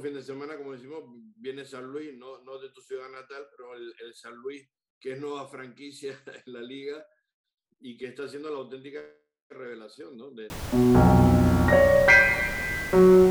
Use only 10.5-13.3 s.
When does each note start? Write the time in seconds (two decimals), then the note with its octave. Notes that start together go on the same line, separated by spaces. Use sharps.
10.72 B2
10.94 B1 F2
11.68 C#5 D5 A#6
12.08 G6 B6 C7 D7 D#7
12.93 F#3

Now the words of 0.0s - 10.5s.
fin de semana, como decimos, viene San Luis, no, no de tu ciudad natal, pero el, el San Luis, que es nueva franquicia en la liga y que está haciendo la auténtica revelación, ¿no? De-